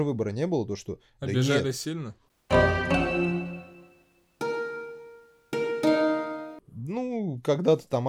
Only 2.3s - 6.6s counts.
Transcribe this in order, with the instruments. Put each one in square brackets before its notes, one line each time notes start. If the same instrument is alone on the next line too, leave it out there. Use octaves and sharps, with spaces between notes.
[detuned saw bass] F2 [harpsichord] B2 G3 C4 [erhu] G4
[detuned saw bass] F3 [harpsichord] C#4 F#5 [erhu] E6
[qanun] A#4
A#4
D#4 F5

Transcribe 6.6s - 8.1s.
Ну, когда-то там,